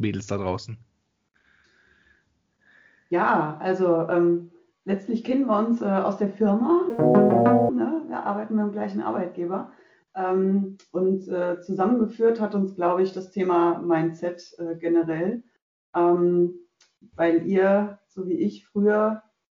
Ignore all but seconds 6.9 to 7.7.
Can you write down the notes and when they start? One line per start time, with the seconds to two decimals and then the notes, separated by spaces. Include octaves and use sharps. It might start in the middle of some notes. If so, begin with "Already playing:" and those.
Already playing: A#3
6.99 B2 D#3
7.15 G#3
7.30 A#2 F#3
7.46 B3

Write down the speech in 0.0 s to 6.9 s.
Mädels da draußen. Ja, also ähm, letztlich kennen wir uns äh, aus der Firma.